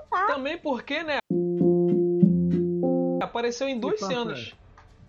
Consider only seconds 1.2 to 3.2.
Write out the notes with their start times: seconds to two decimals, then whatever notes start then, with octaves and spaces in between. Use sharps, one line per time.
1.30 F3
1.61 F3
1.92 F3
2.22 F2
2.53 F3
2.83 C4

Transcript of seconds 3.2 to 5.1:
Apareceu em duas cenas.